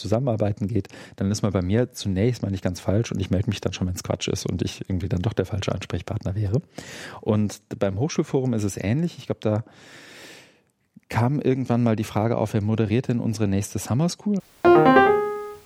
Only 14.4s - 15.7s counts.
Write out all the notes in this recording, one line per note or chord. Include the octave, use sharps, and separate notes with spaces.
F4
D#3
C4
G4
G#4